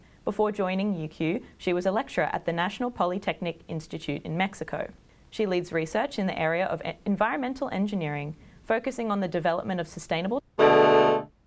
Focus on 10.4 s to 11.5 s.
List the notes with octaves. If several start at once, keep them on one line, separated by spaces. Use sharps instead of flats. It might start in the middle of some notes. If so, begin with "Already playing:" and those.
B2 D3 G#3 A3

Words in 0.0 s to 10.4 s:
Before joining UQ, she was a lecturer at the National Polytechnic Institute in Mexico. She leads research in the area of environmental engineering focusing on the development of sustainable